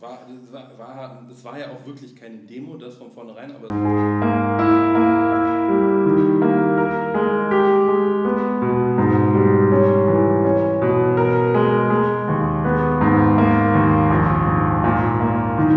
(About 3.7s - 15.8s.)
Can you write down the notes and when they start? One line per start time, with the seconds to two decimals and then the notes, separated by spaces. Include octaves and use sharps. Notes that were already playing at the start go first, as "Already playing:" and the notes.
Already playing: G#2
3.85 G#4
4.22 A#3
4.59 E4
4.95 A#3
5.32 E4
5.68 G3
6.05 D#3
6.42 A#3
6.77 A#4
7.14 G#3
7.51 G4
7.88 G#3
8.25 B3
8.62 B2
8.98 G#2
9.34 G3
9.72 C#4
10.08 E3
10.45 C#4
10.82 B2
11.17 A#4
11.54 G#3
11.90 G#3
12.28 D#2
12.64 B3
13.01 G#2
13.38 A#3
13.74 D#2
14.10 A#1
14.47 G#2
14.84 A#2
15.21 A#3
15.58 D#3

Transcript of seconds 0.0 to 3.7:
War, das, war, war, das war ja auch wirklich keine Demo, das von vornherein, aber